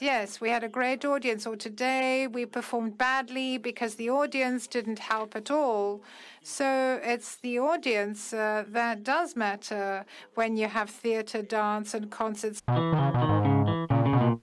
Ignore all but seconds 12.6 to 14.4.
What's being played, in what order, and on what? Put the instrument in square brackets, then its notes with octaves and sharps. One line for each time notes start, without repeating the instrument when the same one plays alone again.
[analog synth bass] B2
[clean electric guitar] E3
[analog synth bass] D#3
[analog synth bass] C#3 [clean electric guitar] E3
[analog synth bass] B2
[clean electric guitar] D#3
[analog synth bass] G#2
[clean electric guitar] C#3
E3
[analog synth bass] A#2 [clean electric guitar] C#3
[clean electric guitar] C#3
[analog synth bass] B2
[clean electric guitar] A#2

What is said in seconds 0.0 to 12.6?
Yes, we had a great audience, or today we performed badly because the audience didn't help at all. So it's the audience uh, that does matter when you have theater, dance, and concerts.